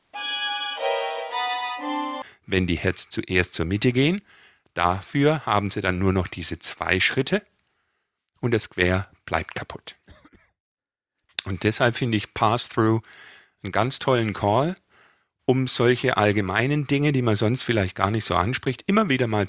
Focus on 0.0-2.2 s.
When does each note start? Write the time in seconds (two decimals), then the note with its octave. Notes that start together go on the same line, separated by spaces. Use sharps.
0.16 G#5 D6 F#6 G#6
0.80 A#4 B4 C#5 D#5 E5 G5
1.30 F#5 A#5 B5 D#6 A6
1.80 C4 D4 A5 C6